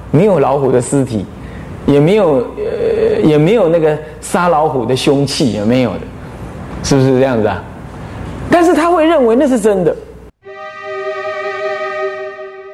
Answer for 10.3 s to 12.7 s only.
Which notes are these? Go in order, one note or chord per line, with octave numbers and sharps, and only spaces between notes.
G4 D#5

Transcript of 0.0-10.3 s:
没有老虎的尸体，也没有呃，也没有那个杀老虎的凶器，也没有的，是不是这样子啊？但是他会认为那是真的。